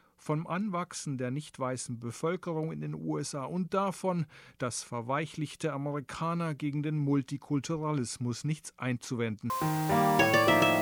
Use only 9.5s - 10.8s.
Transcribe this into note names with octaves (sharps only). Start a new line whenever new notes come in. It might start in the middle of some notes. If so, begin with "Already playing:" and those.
Already playing: C5
D#3
G3 A#3
A2 C#5
D5
F3 A#3 D#4 E5
E5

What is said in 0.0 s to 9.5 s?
vom Anwachsen der nicht weißen Bevölkerung in den USA und davon, dass verweichlichte Amerikaner gegen den Multikulturalismus nichts einzuwenden